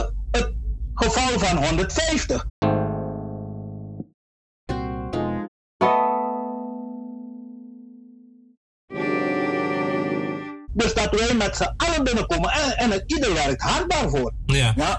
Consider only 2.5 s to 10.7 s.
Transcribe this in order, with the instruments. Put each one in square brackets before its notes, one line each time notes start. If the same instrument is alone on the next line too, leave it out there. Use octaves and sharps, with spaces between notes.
[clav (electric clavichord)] G#1 G#2 A3 C5 G5
[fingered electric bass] C2 A#2 G3 [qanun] C4 F#4 C5
[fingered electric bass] E1 B2 [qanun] F3 D#4 A4 [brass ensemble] G#3
[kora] A3 B3 A4 D#5
[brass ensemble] G#1 C#3 F#3 [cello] D4 G4